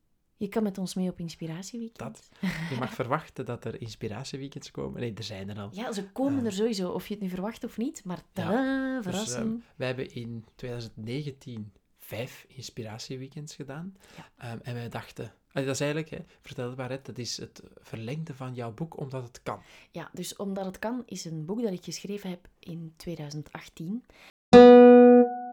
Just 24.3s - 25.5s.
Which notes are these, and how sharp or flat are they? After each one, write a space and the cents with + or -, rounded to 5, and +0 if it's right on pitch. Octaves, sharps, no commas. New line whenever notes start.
B3 -15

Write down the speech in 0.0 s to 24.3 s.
je kan met ons mee op Inspiratieweekend. Dat. Je mag verwachten dat er inspiratieweekends komen. Nee, er zijn er al. Ja, ze komen er sowieso, of je het nu verwacht of niet. Maar tada, Dus, verrassing. wij hebben in 2019 vijf inspiratieweekends gedaan. Ja. Ehm, en wij dachten... dat is eigenlijk, hè, vertelbaarheid, dat is het verlengde van jouw boek, omdat het kan. Ja, dus Omdat het kan is een boek dat ik geschreven heb in 2018.